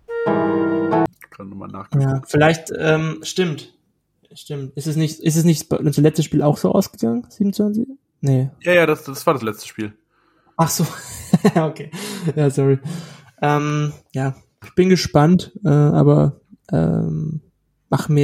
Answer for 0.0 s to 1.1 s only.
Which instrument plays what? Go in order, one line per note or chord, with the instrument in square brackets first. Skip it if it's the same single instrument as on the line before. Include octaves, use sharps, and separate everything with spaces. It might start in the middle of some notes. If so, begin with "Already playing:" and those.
[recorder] A#4
[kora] G#2 E3 G3
[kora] E3 A3 F#4 [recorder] A4